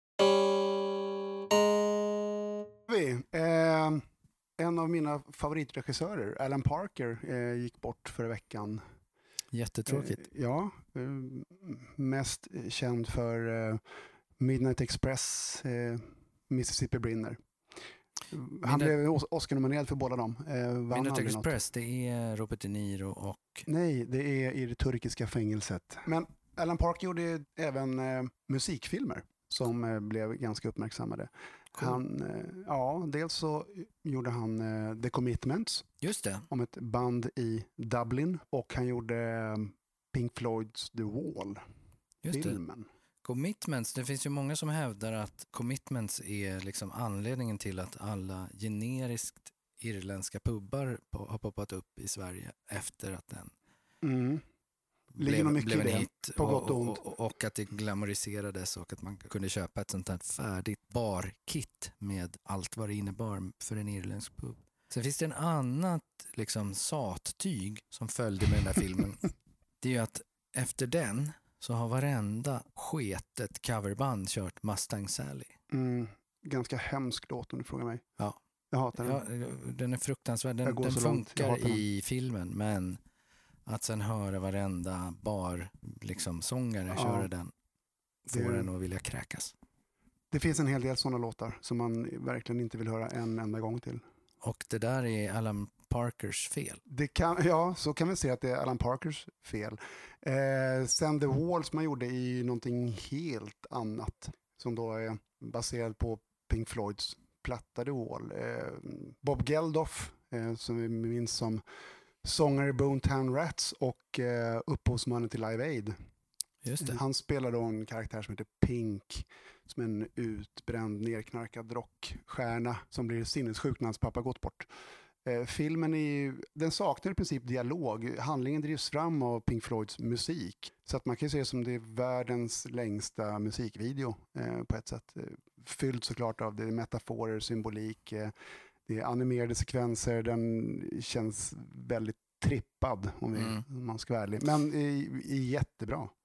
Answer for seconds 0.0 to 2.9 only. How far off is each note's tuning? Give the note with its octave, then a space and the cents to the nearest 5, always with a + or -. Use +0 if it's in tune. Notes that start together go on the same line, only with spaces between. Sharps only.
G3 +10 C#4 +0
G#3 +0 A#5 +0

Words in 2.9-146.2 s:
vi? Eh, en av mina favoritregissörer, Alan Parker, eh, gick bort förra veckan. Jättetråkigt. Eh, ja, eh, mest känd för eh, Midnight Express, Mississippi Brinner. Han Midnight- blev Os- Oscar-nominerad för båda dem. Midnight aldrig något. Express, det är Robert De Niro och... Nej, det är i det turkiska fängelset. Men Alan Parker gjorde även musikfilmer som blev ganska uppmärksammade. Han, eh, ja, dels så gjorde han eh, The Commitments Just det, om ett band i Dublin och han gjorde eh, Pink Floyds The just det. Wall-filmen. Commitments, det finns ju många som hävdar att commitments är liksom anledningen till att alla generiskt irländska pubbar har poppat upp i Sverige efter att den Mm. Ligger nog blev, mycket blev i en det, hit. på och, gott och ont. Och, och att det glamoriserades och att man kunde köpa ett sånt här färdigt barkit med allt vad det innebar för en irländsk pub. Sen finns det en annat liksom, sattyg som följde med den där filmen. Det är ju att efter den så har varenda sketet coverband kört Mustang Sally. Mm. Ganska hemsk låt om du frågar mig. Ja. Jag hatar den. Ja, den är fruktansvärd. Den, den funkar i filmen men att sen höra varenda bar liksom, sångare Ja. köra den får en att vilja kräkas. Det finns en hel del sådana låtar som man verkligen inte vill höra en enda gång till. Och det där är Alan Parkers fel. Det kan, ja, så kan vi se att det är Alan Parkers fel. Eh, Send the Wall som man gjorde i någonting helt annat. Som då är baserad på Pink Floyds platta The Wall. Eh, Bob Geldof, eh, som vi minns som sångare i Bonetown Rats och eh, upphovsmannen till Live Aid. Han spelar då en karaktär som heter Pink, som är en utbränd, nerknarkad rockstjärna som blir sinnessjuk när hans pappa gått bort. Eh, filmen är, den saknar i princip dialog. Handlingen drivs fram av Pink Floyds musik. Så att man kan ju se det som det är världens längsta musikvideo eh, på ett sätt. Eh, fylld såklart av det metaforer, symbolik, eh, det är animerade sekvenser. Den känns väldigt trippad om, vi, Mm. om man ska vara ärlig. Men är, är jättebra.